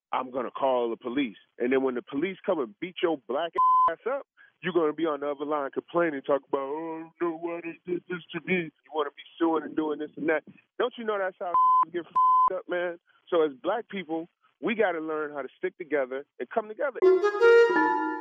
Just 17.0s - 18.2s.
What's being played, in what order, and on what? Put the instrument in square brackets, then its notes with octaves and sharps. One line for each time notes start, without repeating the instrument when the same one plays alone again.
[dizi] F4 [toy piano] F#4
[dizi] G#4
A#4
[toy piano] F4
D#4